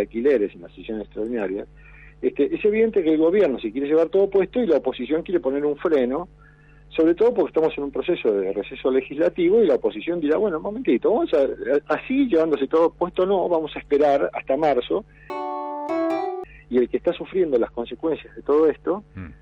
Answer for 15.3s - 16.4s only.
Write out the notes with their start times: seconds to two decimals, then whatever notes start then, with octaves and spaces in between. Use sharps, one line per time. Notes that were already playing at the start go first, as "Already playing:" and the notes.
Already playing: D4 F#4
15.89 E4 F#4
16.10 G4
16.18 F#4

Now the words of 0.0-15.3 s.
alquileres en la sesión extraordinaria, este, es evidente que el gobierno si quiere llevar todo puesto y la oposición quiere poner un freno, sobre todo porque estamos en un proceso de receso legislativo y la oposición dirá, bueno, un momentito, vamos a, así llevándose todo puesto, no, vamos a esperar hasta marzo